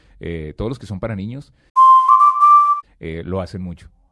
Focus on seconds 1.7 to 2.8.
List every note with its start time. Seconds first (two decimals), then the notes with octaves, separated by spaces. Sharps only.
1.77 C6
2.09 D6
2.19 D6
2.41 D6